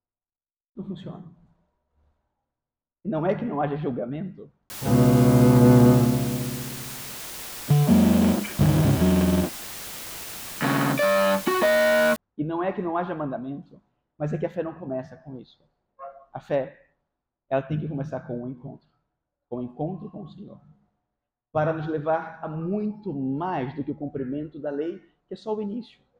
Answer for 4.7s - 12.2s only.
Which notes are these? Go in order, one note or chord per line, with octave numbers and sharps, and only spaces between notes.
C#2 B2
D3
F2 F#3 G#3 A#3
C#2 G2 D3 D#3
D2 G#2 C#3
E2 F#3
D#2 C#3
G2 D5
F#4
A#3 D#5